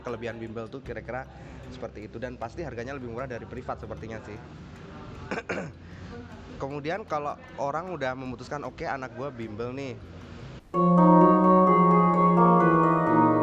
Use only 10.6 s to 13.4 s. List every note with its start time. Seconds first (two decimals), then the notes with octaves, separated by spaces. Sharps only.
10.74 F3 C#5
10.97 D#4
11.21 F#3 C#5
11.44 C#5
11.67 F3 G#4
11.91 G#4
12.14 F3 C#5
12.37 A#3
12.60 E3 B4
12.83 D#5
13.07 A#2 D#4